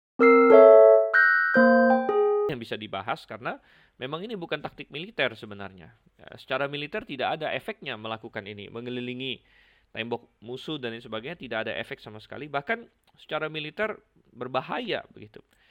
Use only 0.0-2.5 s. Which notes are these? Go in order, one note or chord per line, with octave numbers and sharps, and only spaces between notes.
C4 A#4 E6 C7
A4 C#5 E5
E6 F#6 G6 A#6
A#3 C5 G6
G5
G#4